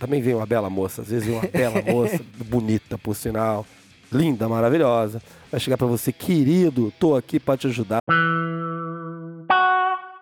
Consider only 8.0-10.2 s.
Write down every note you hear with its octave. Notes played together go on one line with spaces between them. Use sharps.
E3
F#4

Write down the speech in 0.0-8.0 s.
Também vem uma bela moça. Às vezes vem uma bela moça, bonita, por sinal. Linda, maravilhosa. Vai chegar pra você, querido, tô aqui pra te ajudar.